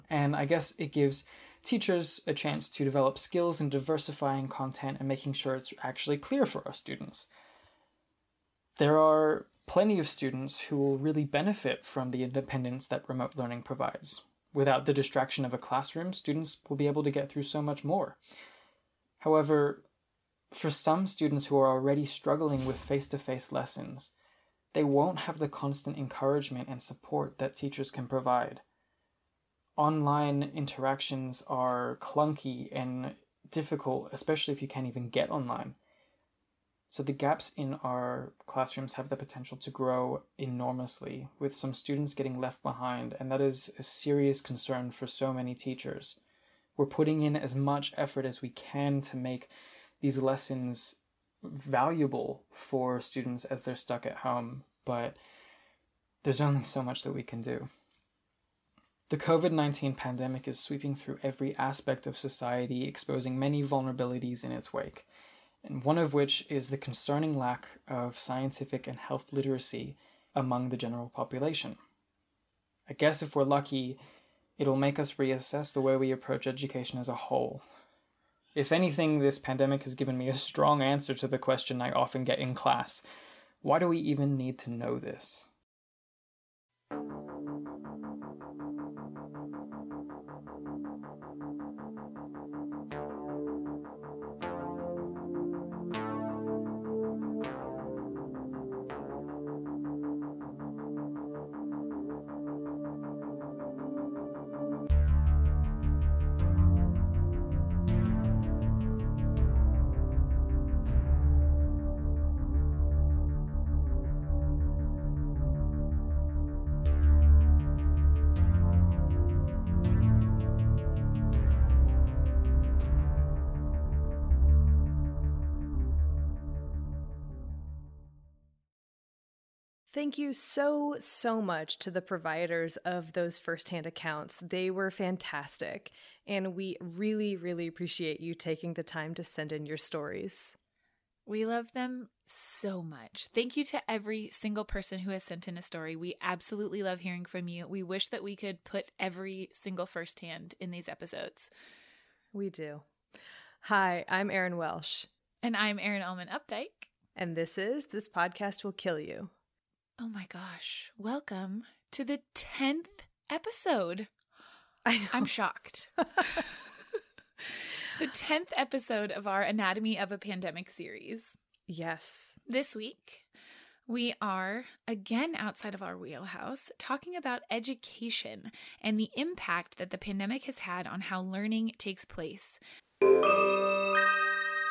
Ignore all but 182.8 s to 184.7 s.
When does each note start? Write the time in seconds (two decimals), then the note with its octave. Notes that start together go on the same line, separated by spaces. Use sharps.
183.02 F2 G4
183.23 G3 D6 D#6 E7
183.93 D#6 G6 A#6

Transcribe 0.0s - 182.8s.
And I guess it gives teachers a chance to develop skills in diversifying content and making sure it's actually clear for our students. There are plenty of students who will really benefit from the independence that remote learning provides. Without the distraction of a classroom, students will be able to get through so much more. However, for some students who are already struggling with face to face lessons, they won't have the constant encouragement and support that teachers can provide online interactions are clunky and difficult, especially if you can't even get online. So the gaps in our classrooms have the potential to grow enormously, with some students getting left behind, and that is a serious concern for so many teachers. We're putting in as much effort as we can to make these lessons valuable for students as they're stuck at home, but there's only so much that we can do. The COVID 19 pandemic is sweeping through every aspect of society, exposing many vulnerabilities in its wake, and one of which is the concerning lack of scientific and health literacy among the general population. I guess if we're lucky, it'll make us reassess the way we approach education as a whole. If anything, this pandemic has given me a strong answer to the question I often get in class why do we even need to know this? Thank you so, so much to the providers of those firsthand accounts. They were fantastic. And we really, really appreciate you taking the time to send in your stories. We love them so much. Thank you to every single person who has sent in a story. We absolutely love hearing from you. We wish that we could put every single firsthand in these episodes. We do. Hi, I'm Erin Welsh. And I'm Erin Allman Updike. And this is This Podcast Will Kill You. Oh my gosh. Welcome to the 10th episode. I am shocked. the 10th episode of our Anatomy of a Pandemic series. Yes. This week, we are again outside of our wheelhouse talking about education and the impact that the pandemic has had on how learning takes place,